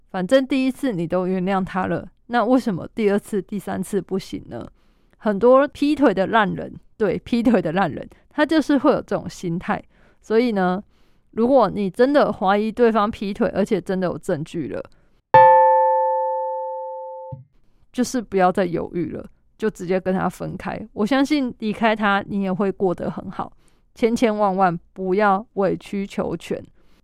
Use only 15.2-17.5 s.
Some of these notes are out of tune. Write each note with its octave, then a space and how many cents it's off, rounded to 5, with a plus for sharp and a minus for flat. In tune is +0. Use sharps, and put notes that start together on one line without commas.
C5 +0 A5 +0